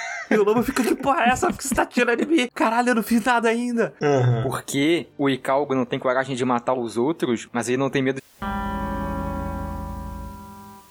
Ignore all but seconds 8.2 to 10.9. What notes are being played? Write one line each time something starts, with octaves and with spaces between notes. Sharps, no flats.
E1 A1 E2 G#2 G3 C#4